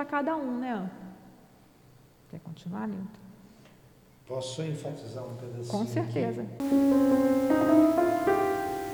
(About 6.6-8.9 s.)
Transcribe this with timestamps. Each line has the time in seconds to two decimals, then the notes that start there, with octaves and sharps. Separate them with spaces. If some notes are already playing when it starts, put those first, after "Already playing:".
Already playing: C#4
6.71 C#4
6.91 C4
7.11 C4
7.50 D#4
7.61 D#4
7.68 E4
7.97 F4
8.27 G4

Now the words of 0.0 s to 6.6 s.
cada um, né? Quer continuar, Nilton? Posso enfatizar um pedacinho? Com certeza.